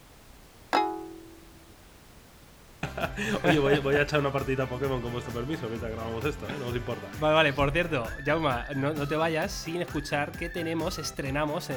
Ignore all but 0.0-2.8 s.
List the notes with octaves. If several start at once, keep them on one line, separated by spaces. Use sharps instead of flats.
E4 F#4 G#4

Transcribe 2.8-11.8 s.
Oye, voy, voy a echar una partidita Pokémon con vuestro permiso mientras grabamos esto, ¿eh? No os importa. Vale, vale, por cierto, Jauma, no, no te vayas sin escuchar que tenemos, estrenamos en